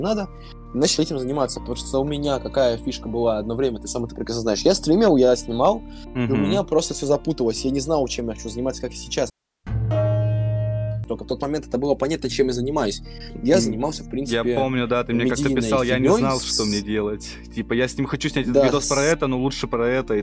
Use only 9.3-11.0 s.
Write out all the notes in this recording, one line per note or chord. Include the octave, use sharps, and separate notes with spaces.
B1 A2
D#4